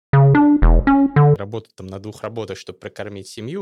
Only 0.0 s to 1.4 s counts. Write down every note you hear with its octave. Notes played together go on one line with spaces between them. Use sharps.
C#3
D4
E1
C#4
D3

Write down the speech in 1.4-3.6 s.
работают там на двух работах, чтобы прокормить семью,